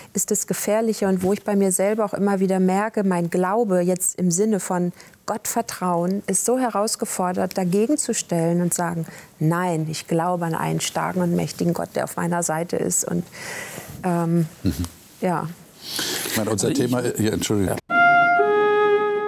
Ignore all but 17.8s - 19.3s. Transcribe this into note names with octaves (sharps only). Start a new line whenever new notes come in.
F5
G#4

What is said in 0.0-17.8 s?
ist das Gefährliche und wo ich bei mir selber auch immer wieder merke, mein Glaube jetzt im Sinne von Gottvertrauen ist so herausgefordert, dagegen zu stellen und sagen, nein, ich glaube an einen starken und mächtigen Gott, der auf meiner Seite ist. Und ähm, mhm. ja. Ich meine, unser also Thema, ich, ja, Entschuldigung.